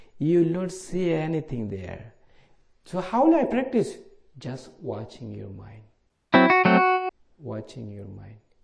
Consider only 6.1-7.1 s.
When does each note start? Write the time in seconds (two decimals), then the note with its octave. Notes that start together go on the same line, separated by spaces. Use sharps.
6.34 F#3 C4 E4
6.50 F#4
6.65 F#3 A3 C4 F#4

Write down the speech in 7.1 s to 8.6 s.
watching your mind,